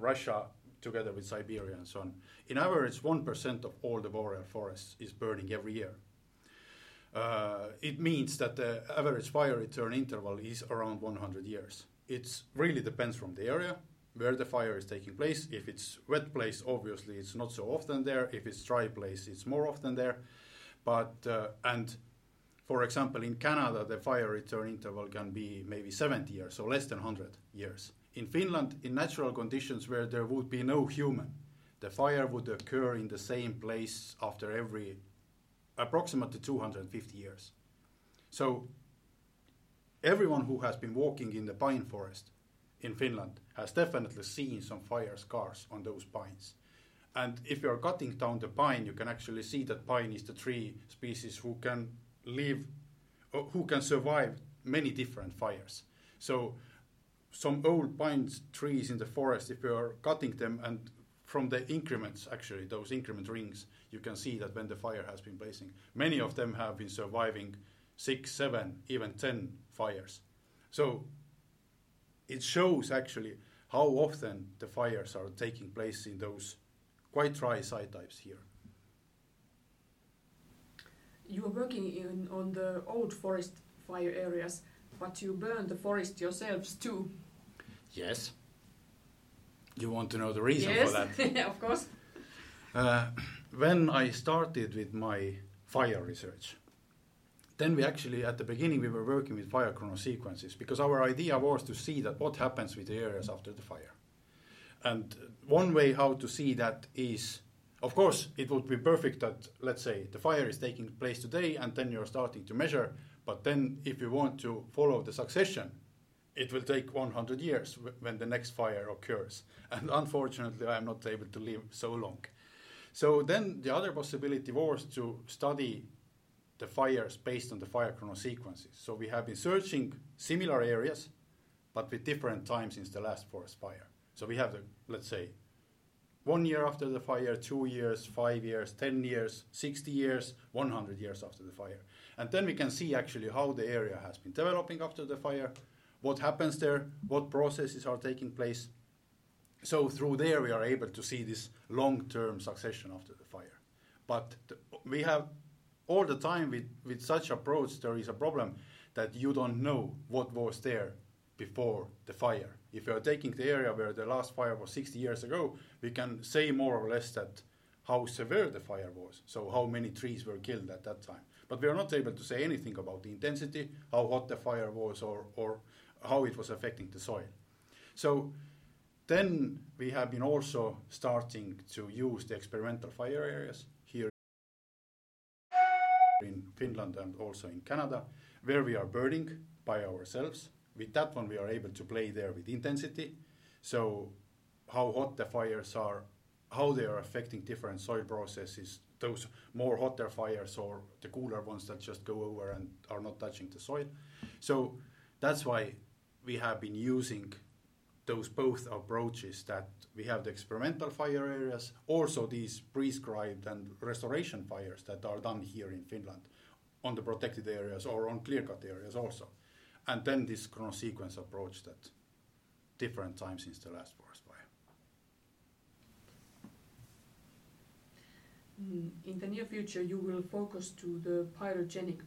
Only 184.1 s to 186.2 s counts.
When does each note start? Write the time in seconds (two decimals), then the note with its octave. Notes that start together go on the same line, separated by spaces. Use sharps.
185.53 F#5